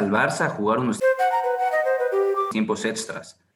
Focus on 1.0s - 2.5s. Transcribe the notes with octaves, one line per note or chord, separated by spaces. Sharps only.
C5
F#5
A#5
B4
F#5
D#5
C5
B4
G4
D6